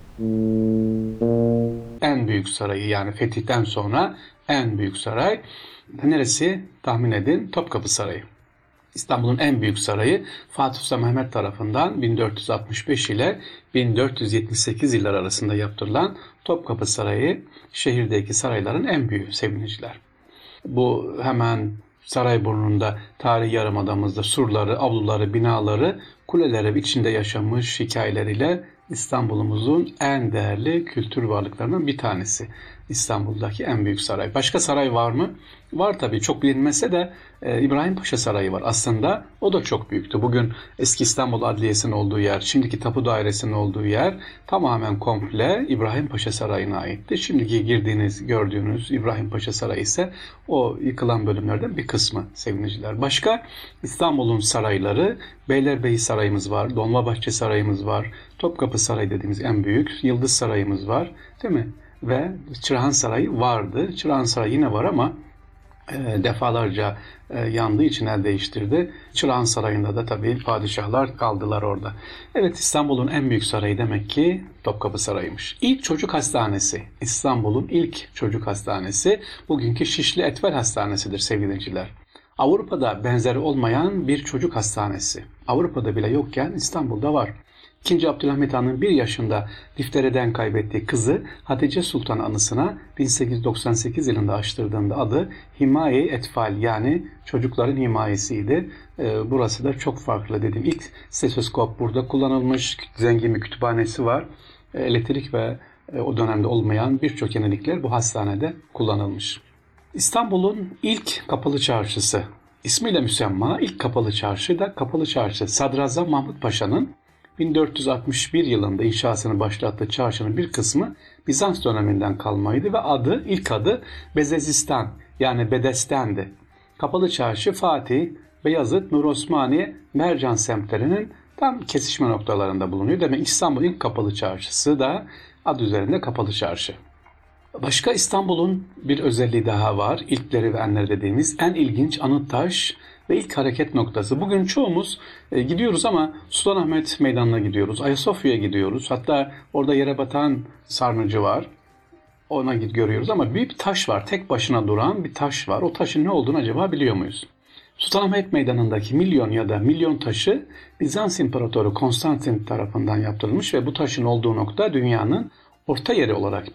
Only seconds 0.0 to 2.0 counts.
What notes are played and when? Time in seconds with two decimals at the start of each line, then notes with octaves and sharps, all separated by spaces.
0.19 A2
1.21 A#2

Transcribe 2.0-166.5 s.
en büyük sarayı yani fetihten sonra en büyük saray neresi tahmin edin Topkapı Sarayı. İstanbul'un en büyük sarayı Fatih Sultan Mehmet tarafından 1465 ile 1478 yıllar arasında yaptırılan Topkapı Sarayı şehirdeki sarayların en büyüğü sevgiliciler. Bu hemen saray burnunda tarihi yarımadamızda surları, avluları, binaları, kuleleri içinde yaşamış hikayeleriyle İstanbul'umuzun en değerli kültür varlıklarından bir tanesi. İstanbul'daki en büyük saray. Başka saray var mı? Var tabii çok bilinmese de e, İbrahim Paşa Sarayı var. Aslında o da çok büyüktü. Bugün eski İstanbul Adliyesi'nin olduğu yer, şimdiki Tapu Dairesi'nin olduğu yer tamamen komple İbrahim Paşa Sarayı'na aitti. Şimdiki girdiğiniz, gördüğünüz İbrahim Paşa Sarayı ise o yıkılan bölümlerden bir kısmı sevgiliciler. Başka İstanbul'un sarayları, Beylerbeyi Sarayımız var, Dolmabahçe Sarayımız var, Topkapı Sarayı dediğimiz en büyük, Yıldız Sarayımız var değil mi? Ve Çırağan Sarayı vardı. Çırağan Sarayı yine var ama e, defalarca e, yandığı için el değiştirdi. Çırağan Sarayı'nda da tabii padişahlar kaldılar orada. Evet İstanbul'un en büyük sarayı demek ki Topkapı Sarayı'ymış. İlk çocuk hastanesi, İstanbul'un ilk çocuk hastanesi bugünkü Şişli Etvel Hastanesi'dir sevgili. Avrupa'da benzeri olmayan bir çocuk hastanesi. Avrupa'da bile yokken İstanbul'da var. 2. Abdülhamit Han'ın bir yaşında difteriden kaybettiği kızı Hatice Sultan anısına 1898 yılında açtırdığında adı Himaye Etfal yani çocukların himayesiydi. Ee, burası da çok farklı dedim. İlk stetoskop burada kullanılmış. Zengin bir kütüphanesi var. Ee, elektrik ve e, o dönemde olmayan birçok yenilikler bu hastanede kullanılmış. İstanbul'un ilk kapalı çarşısı ismiyle müsemma ilk kapalı çarşı da kapalı çarşı Sadrazam Mahmut Paşa'nın 1461 yılında inşasını başlattığı çarşının bir kısmı Bizans döneminden kalmaydı ve adı ilk adı Bezezistan yani Bedesten'di. Kapalı Çarşı Fatih, Beyazıt, Nur Osmaniye, Mercan semtlerinin tam kesişme noktalarında bulunuyor. Demek İstanbul ilk kapalı çarşısı da adı üzerinde kapalı çarşı. Başka İstanbul'un bir özelliği daha var. İlkleri ve enleri dediğimiz en ilginç anıt taş ve ilk hareket noktası. Bugün çoğumuz e, gidiyoruz ama Sultanahmet Meydanı'na gidiyoruz. Ayasofya'ya gidiyoruz. Hatta orada yere batan sarnıcı var. Ona görüyoruz ama büyük bir taş var. Tek başına duran bir taş var. O taşın ne olduğunu acaba biliyor muyuz? Sultanahmet Meydanı'ndaki milyon ya da milyon taşı Bizans İmparatoru Konstantin tarafından yaptırılmış ve bu taşın olduğu nokta dünyanın orta yeri olarak